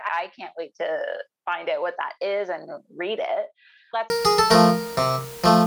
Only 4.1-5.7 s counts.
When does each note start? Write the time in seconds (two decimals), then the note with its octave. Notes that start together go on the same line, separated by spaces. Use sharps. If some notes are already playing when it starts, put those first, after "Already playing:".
Already playing: A#4
4.25 G#4
4.38 A4
4.50 F3 A3 A#4
4.97 C3
5.44 F3 A3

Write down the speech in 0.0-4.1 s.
I can't wait to find out what that is and read it that's